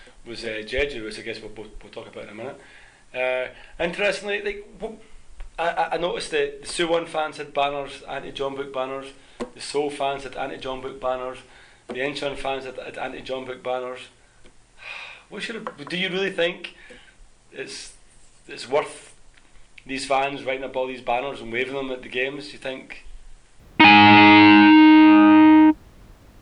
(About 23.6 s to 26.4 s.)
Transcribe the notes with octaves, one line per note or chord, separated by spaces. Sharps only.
D#4 G#5